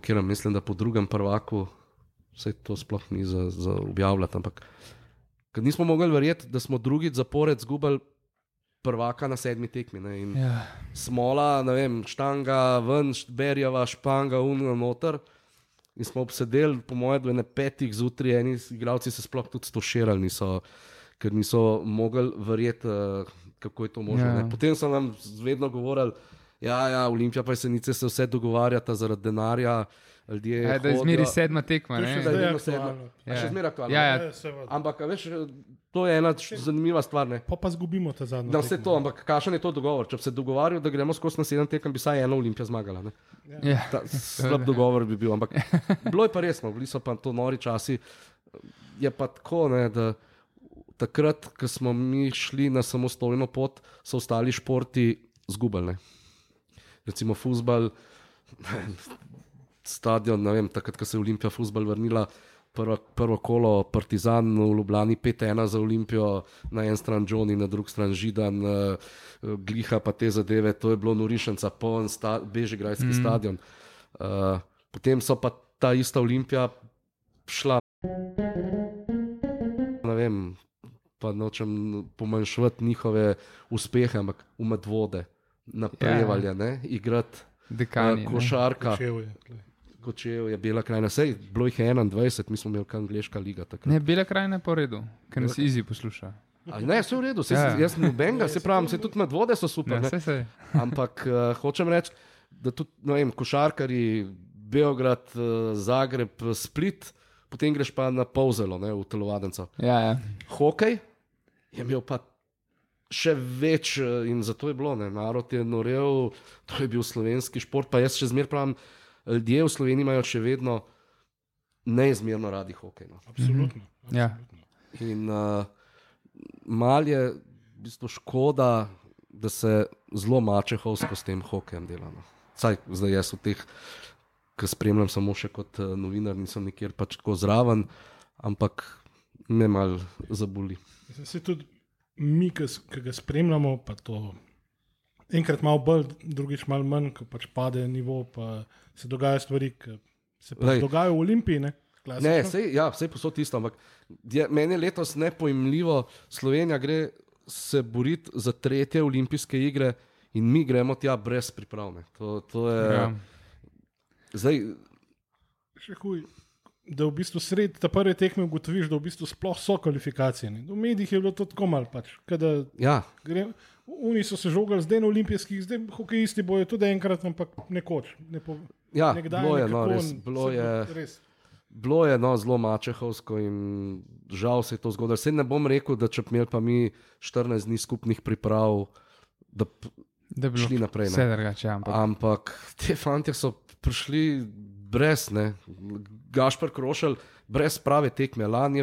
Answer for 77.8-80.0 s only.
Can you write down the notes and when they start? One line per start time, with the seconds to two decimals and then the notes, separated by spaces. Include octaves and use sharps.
78.04 F#3
78.38 G#3
78.55 F3
78.64 F#3
78.73 G#3
79.09 A#3
79.43 C#4
79.61 A#3
79.78 C4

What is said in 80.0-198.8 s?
ne vem, pa nočem pomanjšati njihove uspehe, ampak v medvode, naprevalje, ne, igrati Dekani, uh, ne. košarka. Kočev je bila krajina, bilo jih je 21, mi smo imeli kar angliška liga. takrat. Ne, bele krajine po redu, ker nas izi posluša. A Ne, vse v redu, sej, Ja. ja. jaz sem nobenega, se pravi, se tudi medvode so super. Ja, ne. saj se. Ampak uh, hočem reči, da tudi no vem, košarkari, Beograd, uh, Zagreb, eh, Split, potem greš pa na Povzelo, ne, v telovadenco. Ja, ja. Hokej je imel pa še več eh, in zato je bilo, ne, narod je norel, to je bil slovenski šport, pa jaz še zmeraj pravim, ljudje v Sloveniji imajo še vedno neizmerno radi hokej. No. Absolutno. Ja. In uh, mal je v bistvu škoda, da se zelo mačehovsko s tem hokejem dela. No. Saj zdaj jaz v teh, ki spremljam samo še kot uh, novinar, nisem nikjer pač tako zraven, ampak me mal zaboli. Se tudi mi, ki ga spremljamo, pa to enkrat malo bolj, drugič malo manj, ko pač pade nivo, pa se dogajajo stvari, ki se pač dogajajo v Olimpiji. Ne, Klasično. Ne, vse ja, vsej posod isto, ampak je, meni je letos nepojmljivo, Slovenija gre se boriti za tretje olimpijske igre in mi gremo tja brez pripravne. To, to je, Ja. Zdaj, Še huj. Da v bistvu sredi te prve tekme ugotoviš, da v bistvu sploh so kvalifikacije. Ne. V medijih je bilo to tako malo. Pač, kada ja, gre, Oni so se žogali zdaj na olimpijskih, zdaj hokejisti bojo tudi enkrat, ampak nekoč. Ne po, Ja, nekdaj, bilo je, no, nekako, res, bilo se je- res. Bilo je no, zelo mačehovsko in žal se je to zgodilo. Vse ne bom rekel, da če bi imeli pa mi 14 dni skupnih priprav, da, Da bi bilo Šli naprej, ne. Vse drugače, ampak ampak te fanti so prišli brez, ne, Gašpar Krošelj, brez prave tekme. Lani